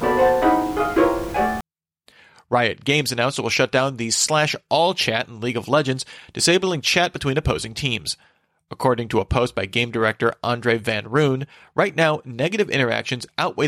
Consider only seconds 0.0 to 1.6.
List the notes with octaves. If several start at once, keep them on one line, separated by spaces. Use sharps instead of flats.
A#3 B3 F#4 A4 D5 B5
C5 F#5 A5
C#4 D#4 E4 G#4 F#5 B5
G#4 F5
E4 F4 G4 A#4 B4 C#5
A3 G4 D5 F#5 G#5